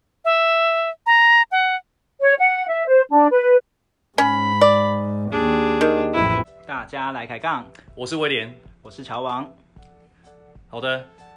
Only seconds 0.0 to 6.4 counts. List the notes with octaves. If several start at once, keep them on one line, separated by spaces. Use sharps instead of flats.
E5
A#5
F#5
C#5
F#5
E5
C5
D4
B4
G#2 C#4 B5
D5
D#2 D4 G#4
D#3
A1 F2 E4 B4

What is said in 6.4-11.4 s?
大家来开杠，我是威廉，我是乔王。好的，